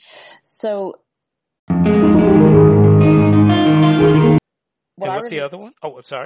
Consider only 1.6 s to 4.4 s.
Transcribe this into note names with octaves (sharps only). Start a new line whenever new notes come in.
F2
G#3
F2 D#4
D#4
G#3
G4
D#3 A#4
G#2 G#4
G#2
D#3
D#4
G#2
D#4
F4
D#3
F4
D#3 G#4
D#3
A#3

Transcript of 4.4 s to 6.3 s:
what what's the other one? Oh, sorry.